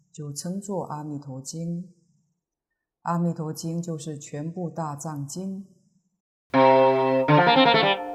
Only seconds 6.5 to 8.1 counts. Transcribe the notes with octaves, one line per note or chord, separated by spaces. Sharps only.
C3
D3
F3
A#3
C4
A#3
A3
G3